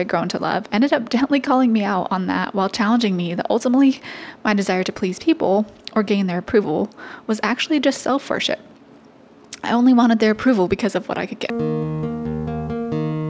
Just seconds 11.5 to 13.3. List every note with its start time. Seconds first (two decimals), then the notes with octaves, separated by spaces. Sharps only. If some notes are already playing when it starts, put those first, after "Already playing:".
Already playing: A#3
11.59 D#3
11.82 D#2
12.03 A#3
12.25 D#2
12.47 A#3
12.70 A#3
12.92 D#3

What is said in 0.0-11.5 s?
I'd grown to love ended up gently calling me out on that while challenging me that ultimately my desire to please people or gain their approval was actually just self worship. I only wanted their approval because of what I could get